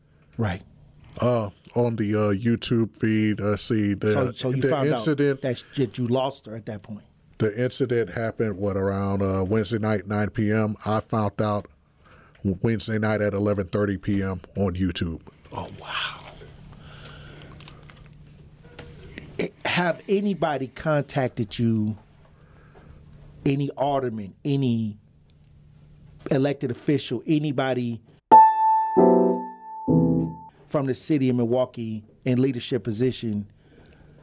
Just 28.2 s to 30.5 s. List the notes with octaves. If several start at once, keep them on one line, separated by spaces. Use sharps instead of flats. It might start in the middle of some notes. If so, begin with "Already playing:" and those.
A5
F#3 B3 E4 G4 C5
E2 C3 E3 A3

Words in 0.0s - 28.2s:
Right. Uh, on the uh, YouTube feed. I see the so, so you the found incident. out that you lost her at that point. The incident happened what around uh, Wednesday night, nine p.m. I found out Wednesday night at eleven thirty p.m. on YouTube. Oh wow! Have anybody contacted you? Any alderman, any elected official, anybody